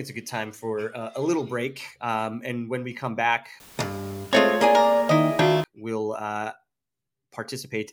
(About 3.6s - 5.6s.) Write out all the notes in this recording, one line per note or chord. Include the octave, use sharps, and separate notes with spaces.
C2 G2
G#3 A3 C4 F4 A4 C#5
A#3 G#4 D5 G#5
A#4
D#3 E4 D#5
D#3 A3 D4 F4 F#4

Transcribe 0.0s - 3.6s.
it's a good time for uh, a little break. Um, and when we come back,